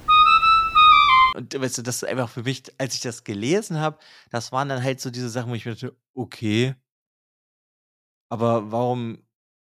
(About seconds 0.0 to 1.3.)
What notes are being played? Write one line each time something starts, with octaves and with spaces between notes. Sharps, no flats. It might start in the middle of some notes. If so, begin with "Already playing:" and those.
D#6
E6
E6
D#6
D6
C6